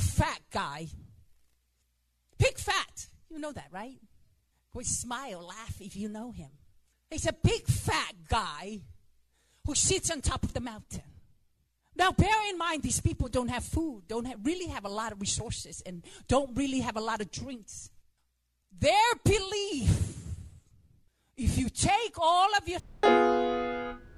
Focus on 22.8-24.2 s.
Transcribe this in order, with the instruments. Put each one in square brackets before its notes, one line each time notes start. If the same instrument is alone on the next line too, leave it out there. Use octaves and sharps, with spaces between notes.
[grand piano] B3 F4 G#4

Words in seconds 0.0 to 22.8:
fat guy. Big fat. You know that, right? We smile, laugh if you know him. He's a big fat guy who sits on top of the mountain. Now, bear in mind, these people don't have food, don't have, really have a lot of resources, and don't really have a lot of drinks. Their belief if you take all of your